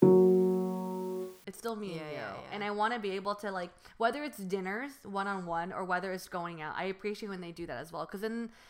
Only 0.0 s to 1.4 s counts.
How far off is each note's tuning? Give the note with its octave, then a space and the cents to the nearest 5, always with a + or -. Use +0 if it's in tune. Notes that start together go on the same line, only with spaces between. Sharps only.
F#3 +0 A#3 -10